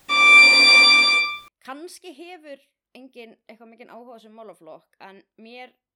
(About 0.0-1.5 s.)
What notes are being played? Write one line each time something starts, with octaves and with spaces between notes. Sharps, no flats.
D6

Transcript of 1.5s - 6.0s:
kannski hefur engin eitthvað mikið áhuga sem málaflokk, en mér